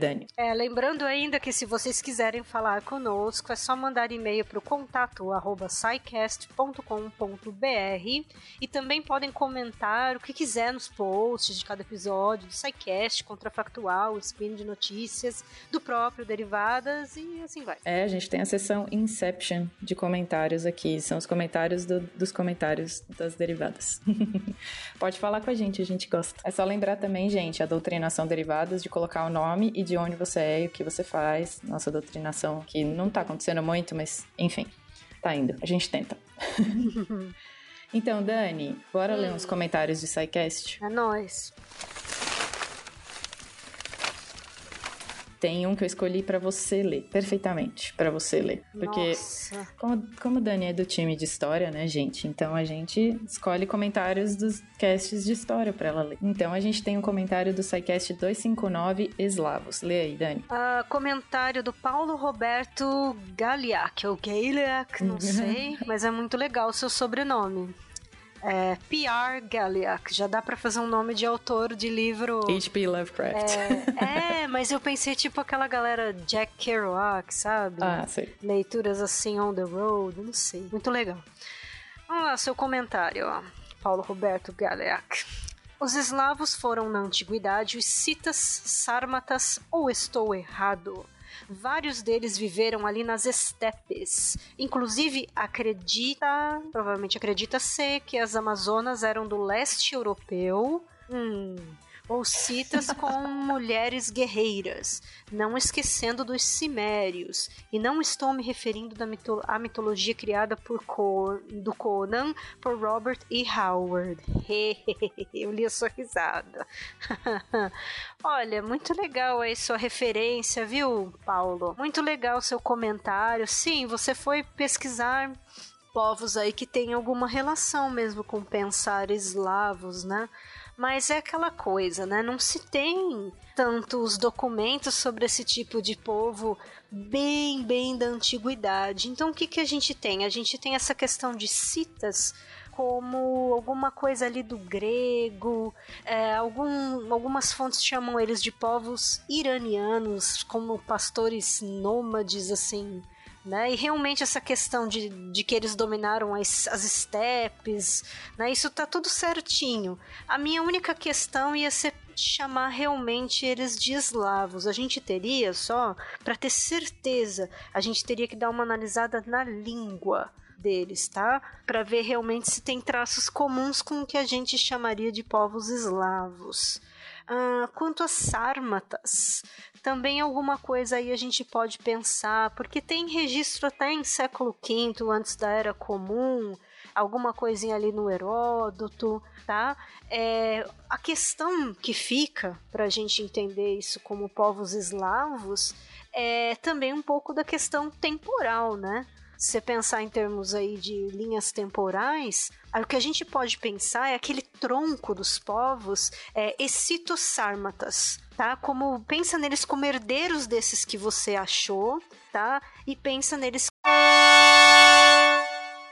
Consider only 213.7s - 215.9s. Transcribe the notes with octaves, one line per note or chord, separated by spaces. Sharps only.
D4 F#5 A5 C#6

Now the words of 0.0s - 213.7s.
Dani? É, lembrando ainda que se vocês quiserem falar conosco, é só mandar e-mail para o contato arroba e também podem comentar o que quiser nos posts de cada episódio do SciCast, Contrafactual, Spin de Notícias, do próprio Derivadas e assim vai. É, a gente tem a seção Inception de comentários aqui, são os comentários do, dos comentários das derivadas. Pode falar com a gente, a gente gosta. É só lembrar também, gente, a doutrinação derivadas de colocar o nome e de onde você é e o que você faz. Nossa doutrinação que não tá acontecendo muito, mas enfim, tá indo. A gente tenta. então, Dani, bora hum. ler uns comentários de SciCast? É nóis. Tem um que eu escolhi para você ler, perfeitamente, para você ler. Porque, Nossa. como, como o Dani é do time de história, né, gente? Então a gente escolhe comentários dos casts de história para ela ler. Então a gente tem um comentário do SciCast 259 Eslavos. Lê aí, Dani. Uh, comentário do Paulo Roberto Galiac, ou Galiac, não sei, mas é muito legal o seu sobrenome. É, P.R. Galiac. Já dá para fazer um nome de autor de livro. H.P. Lovecraft. É, é, mas eu pensei tipo aquela galera Jack Kerouac, sabe? Ah, sei. Leituras assim on the road, não sei. Muito legal. Vamos lá, seu comentário, ó. Paulo Roberto Galiac. Os eslavos foram na antiguidade os citas, sármatas ou estou errado? Vários deles viveram ali nas estepes. Inclusive, acredita, provavelmente acredita-se que as Amazonas eram do leste europeu. Hum, ou citas com mulheres guerreiras, não esquecendo dos cimérios. E não estou me referindo mito à mitologia criada por Co do Conan por Robert E. Howard. Eu li a sua risada. Olha, muito legal aí sua referência, viu, Paulo? Muito legal seu comentário. Sim, você foi pesquisar povos aí que têm alguma relação mesmo com pensar eslavos, né? Mas é aquela coisa, né? Não se tem tantos documentos sobre esse tipo de povo bem, bem da antiguidade. Então o que, que a gente tem? A gente tem essa questão de citas como alguma coisa ali do grego. É, algum, algumas fontes chamam eles de povos iranianos, como pastores nômades, assim, né? E realmente essa questão de, de que eles dominaram as, as estepes, né? Isso tá tudo certinho. A minha única questão ia ser chamar realmente eles de eslavos. A gente teria só, para ter certeza, a gente teria que dar uma analisada na língua deles, tá? Para ver realmente se tem traços comuns com o que a gente chamaria de povos eslavos. Ah, quanto às sármatas, também alguma coisa aí a gente pode pensar, porque tem registro até em século V, antes da Era Comum, alguma coisinha ali no Heródoto, tá? É, a questão que fica para a gente entender isso como povos eslavos é também um pouco da questão temporal, né? Se você pensar em termos aí de linhas temporais, o que a gente pode pensar é aquele tronco dos povos é, Sármatas, tá? Como pensa neles como herdeiros desses que você achou, tá? E pensa neles